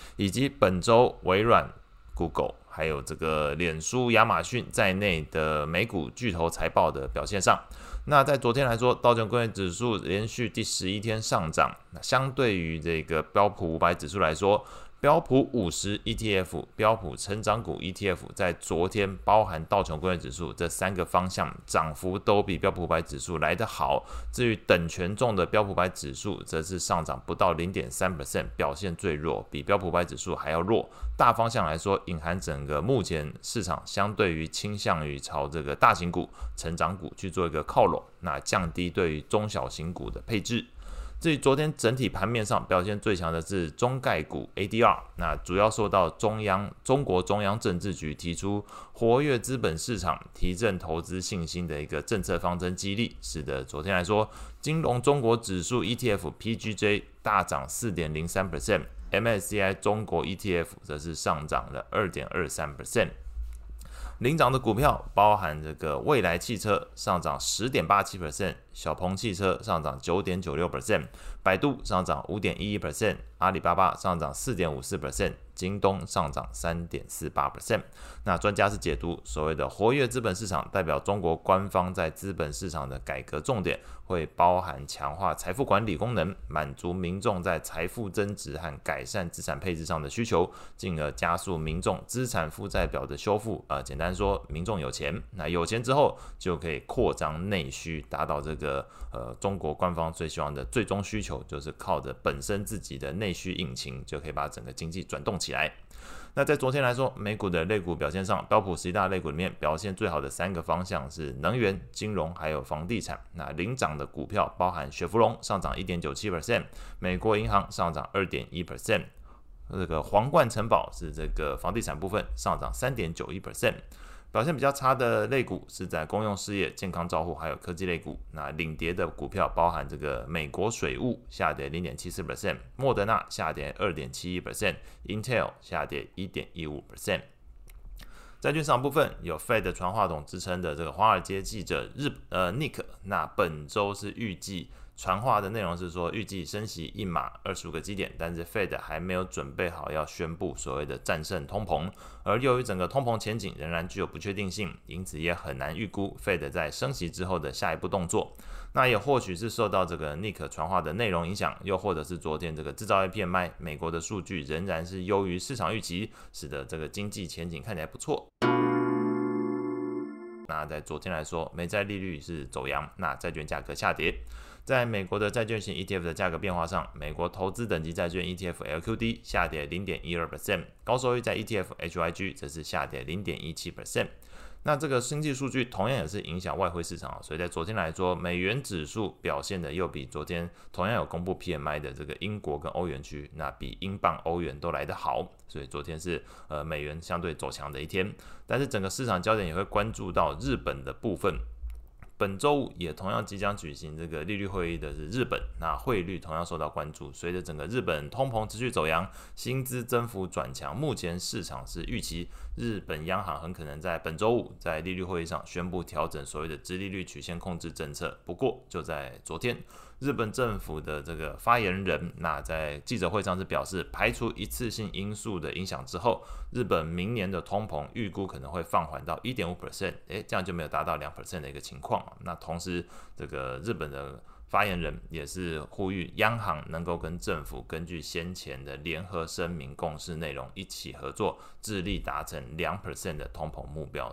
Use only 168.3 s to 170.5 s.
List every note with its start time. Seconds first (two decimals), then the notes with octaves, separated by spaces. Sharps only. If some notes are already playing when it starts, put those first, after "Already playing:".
168.42 B2 A3 D4 F4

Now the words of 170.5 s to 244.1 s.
那在昨天来说，美债利率是走扬，那债券价格下跌。在美国的债券型 ETF 的价格变化上，美国投资等级债券 ETF LQD 下跌零点一二 percent，高收益债 ETF HYG 则是下跌零点一七 percent。那这个经济数据同样也是影响外汇市场，所以在昨天来说，美元指数表现的又比昨天同样有公布 PMI 的这个英国跟欧元区，那比英镑、欧元都来得好，所以昨天是呃美元相对走强的一天。但是整个市场焦点也会关注到日本的部分。本周五也同样即将举行这个利率会议的是日本，那汇率同样受到关注。随着整个日本通膨持续走扬，薪资增幅转强，目前市场是预期日本央行很可能在本周五在利率会议上宣布调整所谓的直利率曲线控制政策。不过就在昨天，日本政府的这个发言人那在记者会上是表示，排除一次性因素的影响之后，日本明年的通膨预估可能会放缓到一点五 percent，诶，这样就没有达到两 percent 的一个情况。那同时，这个日本的。发言人也是呼吁央行能够跟政府根据先前的联合声明共识内容一起合作，致力达成两 percent 的通膨目标。